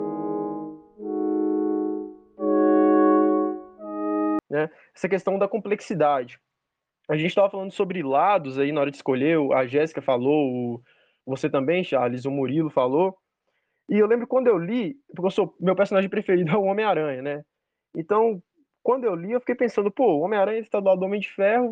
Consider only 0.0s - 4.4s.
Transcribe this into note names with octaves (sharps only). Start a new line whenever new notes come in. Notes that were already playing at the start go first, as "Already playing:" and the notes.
Already playing: E2 D#3 G#3
G#3 D#4 F#4 A4
G#3 D#4 F#4 C#5
G#3 D#4 G#4 D#5